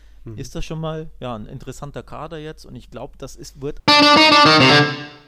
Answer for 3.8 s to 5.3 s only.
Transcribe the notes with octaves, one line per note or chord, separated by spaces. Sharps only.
D4
D4
D#4
D4
D#3
C3
D3